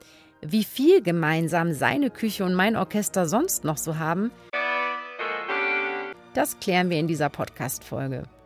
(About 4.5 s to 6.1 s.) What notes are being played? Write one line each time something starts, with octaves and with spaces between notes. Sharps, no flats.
B3 E4 B4 D5
F3 G#3 A#3 F#4 A4 D#5
D3 B3 C#4 G4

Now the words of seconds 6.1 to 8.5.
das klären wir in dieser Podcast-Folge.